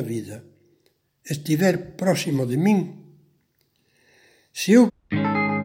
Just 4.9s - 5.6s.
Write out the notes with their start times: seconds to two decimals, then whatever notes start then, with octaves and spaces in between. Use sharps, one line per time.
5.12 G#2 D#3 G#3 C#4
5.25 A4
5.35 G#4
5.49 G#4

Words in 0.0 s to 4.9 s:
vida, estiver próximo de mim, se eu